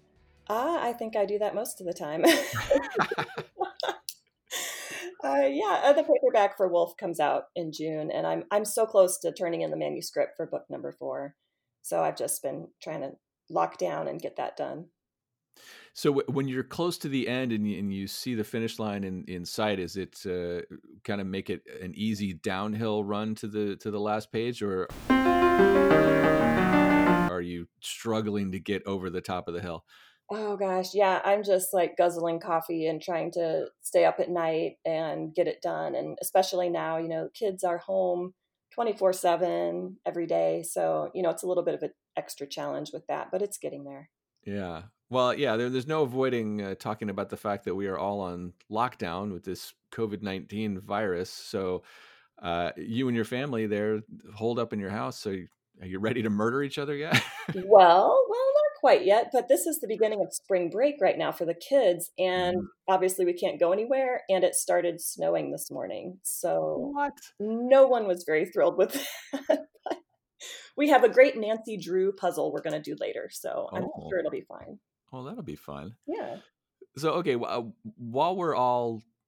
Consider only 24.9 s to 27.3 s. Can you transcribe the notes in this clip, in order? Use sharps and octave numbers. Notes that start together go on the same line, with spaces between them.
C4
F4
F4
G3
C#4
D#3
C#4
D#3
A#2
F#3
D4
D4
F3